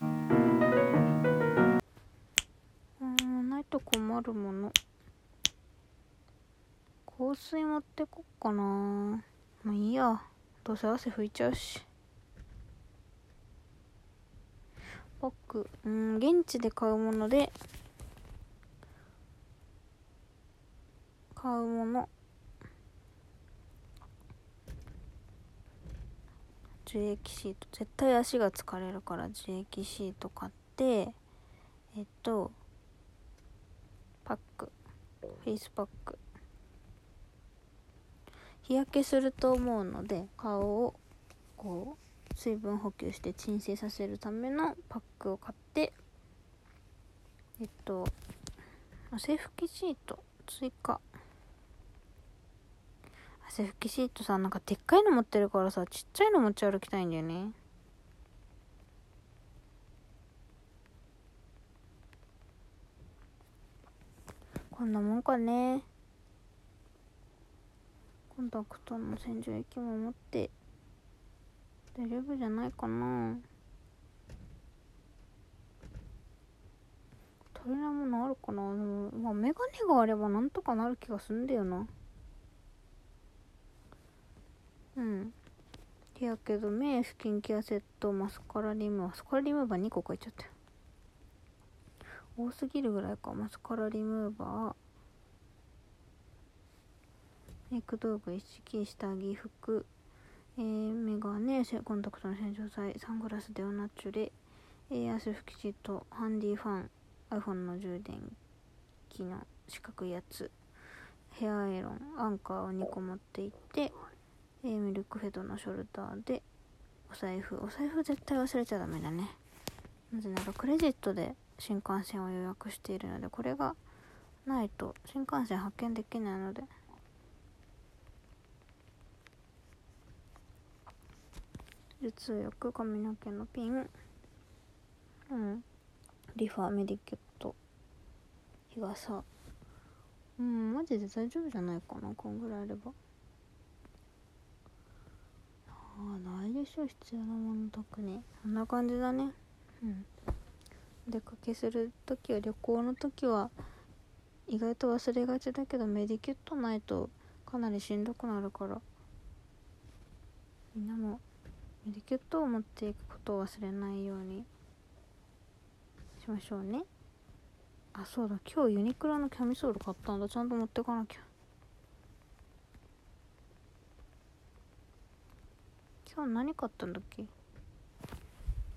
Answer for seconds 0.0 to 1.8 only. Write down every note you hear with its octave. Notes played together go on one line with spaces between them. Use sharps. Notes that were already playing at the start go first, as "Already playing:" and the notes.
Already playing: D#3 A#3
B2 A#3 E4
E4
D#5
B4
C#5
D#3 A#3
B4
A#4
B2 F#3 A#3 A#4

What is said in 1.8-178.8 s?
うんないと困るもの。香水持ってこっかな。まあいいや。どうせ汗拭いちゃうし。バッグうん現地で買うもので買うもの。樹液シート。絶対足が疲れるから樹液シート買ってえっとパック。フェイスパック。日焼けすると思うので顔をこう水分補給して鎮静させるためのパックを買ってえっと汗拭きシート追加。汗拭きシートさなんかでっかいの持ってるからさちっちゃいの持ち歩きたいんだよね。こんなもんかね。コンタクトの洗浄液も持って。大丈夫じゃないかな。足りないものあるかな。でもまあメガネがあればなんとかなる気がすんだよな。うん。日焼け止めスキンケアセットマスカラリムマスカラリムーバー2個書いちゃった 多すぎるぐらいか。マスカラリムーバー。メイク道具一式下着服、えー、メガネコンタクトの洗浄剤。サングラスデオナチュレ、えー、汗拭きシート。ハンディファン。iPhone の充電 器の四角いやつ。ヘアアイロン。アンカーを2個持っていって。えー、ミルクフェドのショルダーでお財布。お財布絶対忘れちゃダメだね。なぜならクレジットで新幹線を予約しているのでこれがないと新幹線発見できないので。通訳髪の毛のピン。うん。リファメディケット。日傘。うんマジで大丈夫じゃないかなこんぐらいあれば。あないでしょ必要なもの特に。そんな感じだね。うん。出かけする時は旅行の時は意外と忘れがちだけどメディキュットないとかなりしんどくなるから。みんなもメディキュットを持っていくことを忘れないようにしましょうね。あそうだ。今日ユニクロのキャミソール買ったんだ。ちゃんと持ってかなきゃ今日何買ったんだっけ？